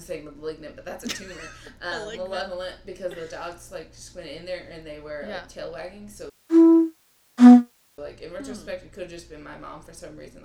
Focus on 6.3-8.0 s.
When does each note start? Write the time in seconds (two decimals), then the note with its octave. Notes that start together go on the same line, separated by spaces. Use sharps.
6.51 E4
7.40 B3